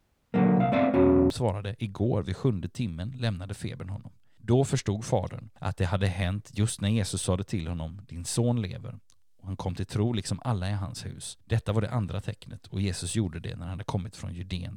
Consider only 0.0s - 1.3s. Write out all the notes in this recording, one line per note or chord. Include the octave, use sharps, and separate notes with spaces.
A#2 D3 F#3 A#3
C2 F5
A3 B3 C4 D5 E5 F5
B1 E2 B3 C#4 F#4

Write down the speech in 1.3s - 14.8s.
svarade igår vid sjunde timmen lämnade febern honom. Då förstod fadern att det hade hänt just när Jesus sade till honom din son lever och han kom till tro liksom alla i hans hus. Detta var det andra tecknet och Jesus gjorde det när han hade kommit från Judeen